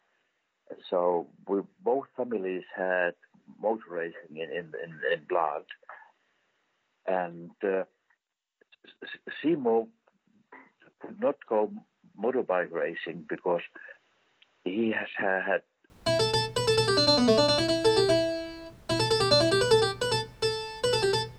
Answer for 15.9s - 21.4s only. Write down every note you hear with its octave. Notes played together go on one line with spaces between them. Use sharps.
E4
A4
A4
B4
A4
A4
G4
D4
D4
B3
A3
D4
D4
E4
E4
A4
G4
E4
E4
A4
A4
G4
D4
E4
G4
B4
A4
G4
B4
A4
A4
B4
A4
G4
A4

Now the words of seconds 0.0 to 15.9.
So we, both families had motor racing in in, in, in blood, and uh, Simo could not go motorbike racing because he has had